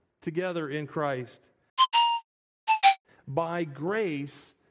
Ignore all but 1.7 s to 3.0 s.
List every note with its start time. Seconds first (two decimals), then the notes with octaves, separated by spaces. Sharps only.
1.78 C6
1.93 A#5
2.68 A5
2.83 G5